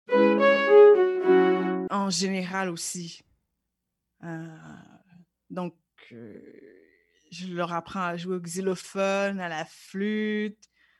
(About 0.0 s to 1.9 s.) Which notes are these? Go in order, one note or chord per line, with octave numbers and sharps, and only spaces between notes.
G#3 C#4 E4 B4
C#5
G#4
F#4
F#3 C#4 E4 F#4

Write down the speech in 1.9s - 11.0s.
en général aussi. donc, je leur apprends à jouer au xylophone, à la flûte,